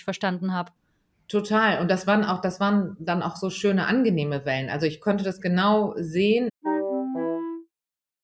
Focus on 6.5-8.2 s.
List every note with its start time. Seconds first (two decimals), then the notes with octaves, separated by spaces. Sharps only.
6.65 G3 D#4
6.90 C4
7.14 E3 E4